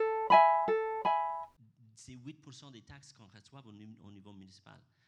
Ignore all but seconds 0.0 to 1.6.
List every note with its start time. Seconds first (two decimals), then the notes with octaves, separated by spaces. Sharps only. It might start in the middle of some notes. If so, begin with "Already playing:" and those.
Already playing: A4
0.30 E5 G#5 B5
0.68 A4
1.05 E5 G#5 B5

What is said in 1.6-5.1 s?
c'est 8% des taxes qu'on reçoit au, ni- au niveau municipal.